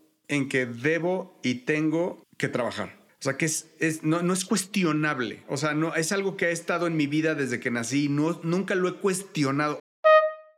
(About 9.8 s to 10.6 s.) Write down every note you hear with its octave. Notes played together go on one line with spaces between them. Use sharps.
D#5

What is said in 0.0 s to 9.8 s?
en que debo y tengo que trabajar. O sea, que es, es- no, no es cuestionable. O sea, no es algo que ha estado en mi vida desde que nací. No, nunca lo he cuestionado.